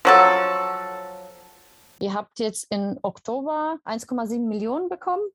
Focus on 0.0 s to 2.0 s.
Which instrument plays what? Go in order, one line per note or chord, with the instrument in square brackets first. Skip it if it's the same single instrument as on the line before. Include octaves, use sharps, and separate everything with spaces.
[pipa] F3 F#3 A4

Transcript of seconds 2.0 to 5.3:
Ihr habt jetzt in Oktober 1,7 Millionen bekommen.